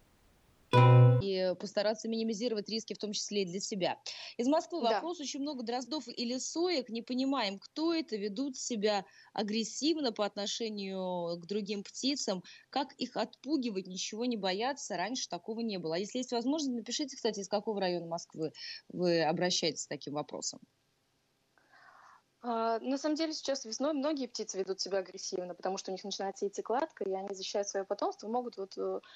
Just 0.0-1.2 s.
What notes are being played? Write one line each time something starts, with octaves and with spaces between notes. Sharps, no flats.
B2 C4 B4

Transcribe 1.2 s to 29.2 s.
и постараться минимизировать риски, в том числе и для себя. Из Москвы да. вопрос. Очень много дроздов или соек. Не понимаем, кто это, ведут себя агрессивно по отношению к другим птицам. Как их отпугивать, ничего не бояться. Раньше такого не было. А если есть возможность, напишите, кстати, из какого района Москвы вы обращаетесь с таким вопросом. А, на самом деле сейчас весной многие птицы ведут себя агрессивно, потому что у них начинается яйцекладка, и они защищают свое потомство, могут вот э,